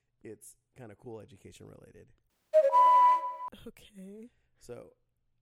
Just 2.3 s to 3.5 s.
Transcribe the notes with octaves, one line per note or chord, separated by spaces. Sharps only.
D#5
C#5
B5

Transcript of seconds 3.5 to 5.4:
Okay. So